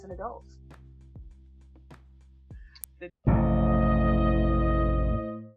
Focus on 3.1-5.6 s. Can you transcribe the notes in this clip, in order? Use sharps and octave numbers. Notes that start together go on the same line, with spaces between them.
A1 F2 A2 C3 C5 D#5